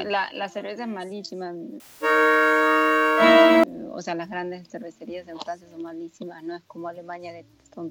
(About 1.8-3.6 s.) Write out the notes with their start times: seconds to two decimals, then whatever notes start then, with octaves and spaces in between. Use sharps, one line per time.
2.02 D#4 A#4 C#5
3.18 A#3 E4 E5